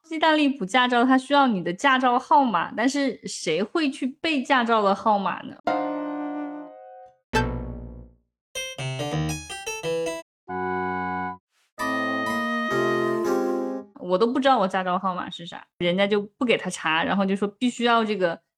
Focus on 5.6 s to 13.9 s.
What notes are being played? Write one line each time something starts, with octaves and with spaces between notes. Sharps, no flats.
F3 D4 D#4 C5 D#5 F5 F#5
A#1 B2 A4 A5 G6
C5
C3
D3
D#2
G#5
G4
A4
E3
E4
F#2 F#4 F#5 G#5 B5
A2 C4 D#5 A5 B5 D6
A#3 B5 C6
C3 A3 C#4 F4
G#3 C4 C#4 G4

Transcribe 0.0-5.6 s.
意大利补驾照他需要你的驾照号码，但是谁会去背驾照的号码呢？